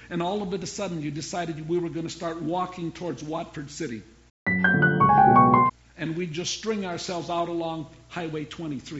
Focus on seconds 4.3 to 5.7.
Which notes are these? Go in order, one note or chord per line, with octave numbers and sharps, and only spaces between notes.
F#2 B6
G6
D3 F3
F#6
C#2 C#6
G#5
G5
B2 F#3 B3
C#6
C6